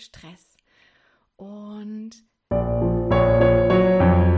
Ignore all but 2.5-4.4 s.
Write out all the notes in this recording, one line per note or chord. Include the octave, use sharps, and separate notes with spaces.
A#1 D5
F3
A#1 C#5
F3 C#5
F#3 C#5
F2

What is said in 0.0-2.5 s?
Stress und